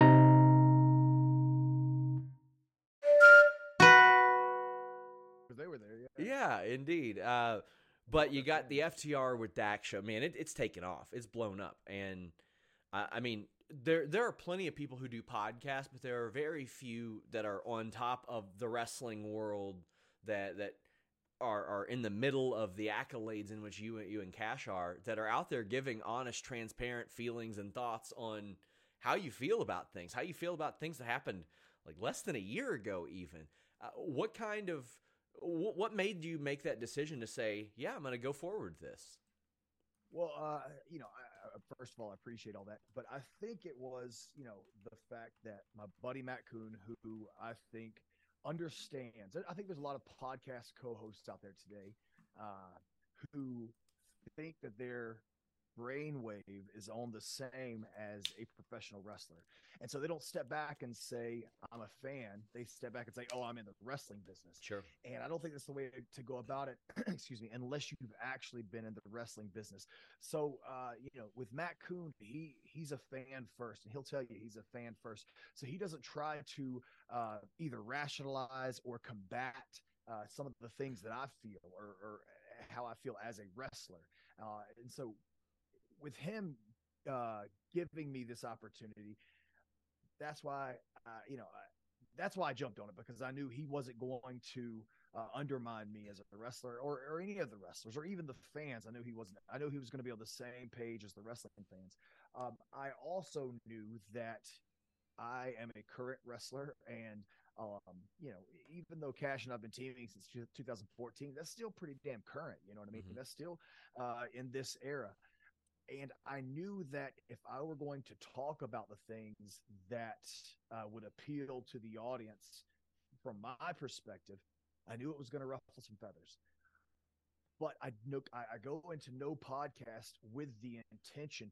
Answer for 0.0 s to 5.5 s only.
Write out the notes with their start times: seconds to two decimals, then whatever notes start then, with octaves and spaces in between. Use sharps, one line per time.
0.01 C3 D#4 A#5
3.04 D5
3.21 F6
3.80 F#4 B4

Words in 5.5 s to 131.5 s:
as they were there. Yeah. yeah, indeed. Uh, but you got the FTR with Dax show. Man, it, it's taken off. It's blown up, and I, I mean, there there are plenty of people who do podcasts, but there are very few that are on top of the wrestling world that that are are in the middle of the accolades in which you you and Cash are that are out there giving honest, transparent feelings and thoughts on how you feel about things, how you feel about things that happened like less than a year ago, even. Uh, what kind of what made you make that decision to say, yeah, I'm going to go forward with this? Well, uh, you know, I, first of all, I appreciate all that, but I think it was, you know, the fact that my buddy Matt Koon, who I think understands. I think there's a lot of podcast co-hosts out there today uh, who think that their brainwave is on the same as a professional wrestler, and so they don't step back and say, "I'm a fan." They step back and say, "Oh, I'm in the wrestling business." Sure. And I don't think that's the way to go about it, excuse me, unless you've actually been in the wrestling business. So, uh, you know, with Matt Koon, he he's a fan first, and he'll tell you he's a fan first. So he doesn't try to uh, either rationalize or combat uh, some of the things that I feel or, or how I feel as a wrestler. Uh, and so, with him uh, giving me this opportunity, that's why uh, you know. I, that's why I jumped on it because I knew he wasn't going to uh, undermine me as a wrestler or, or any of the wrestlers or even the fans. I knew he wasn't. I knew he was going to be on the same page as the wrestling fans. Um, I also knew that I am a current wrestler, and um, you know, even though Cash and I've been teaming since 2014, that's still pretty damn current. You know what I mean? Mhm. That's still uh, in this era. And I knew that if I were going to talk about the things that uh, would appeal to the audience from my perspective, I knew it was going to ruffle some feathers. But I know I, I go into no podcast with the intention